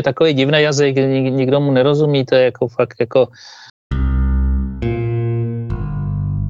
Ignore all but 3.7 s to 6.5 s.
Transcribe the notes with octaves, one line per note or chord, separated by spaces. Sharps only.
C2
A#2
G1